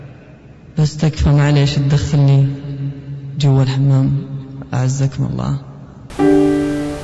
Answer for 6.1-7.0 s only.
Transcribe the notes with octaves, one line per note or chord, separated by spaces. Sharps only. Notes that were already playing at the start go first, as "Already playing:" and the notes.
D3 G4